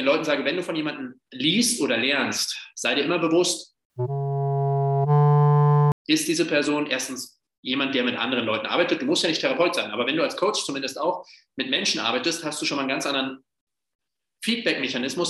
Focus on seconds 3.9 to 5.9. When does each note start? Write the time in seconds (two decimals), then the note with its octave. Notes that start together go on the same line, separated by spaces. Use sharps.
3.99 B2
4.07 C#3
5.06 D3